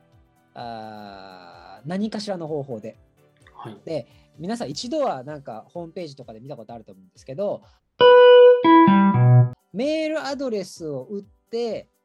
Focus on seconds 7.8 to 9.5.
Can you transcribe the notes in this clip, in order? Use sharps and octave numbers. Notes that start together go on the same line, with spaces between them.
B4
E4
G3
B2